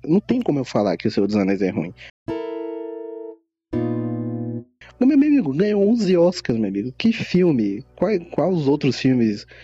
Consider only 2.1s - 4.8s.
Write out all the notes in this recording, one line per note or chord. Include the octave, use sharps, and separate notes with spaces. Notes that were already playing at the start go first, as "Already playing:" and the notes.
E4 A4 A#4
A#2 B3 D#4 F4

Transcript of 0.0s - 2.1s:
Não tem como eu falar que o Senhor dos Anéis é ruim.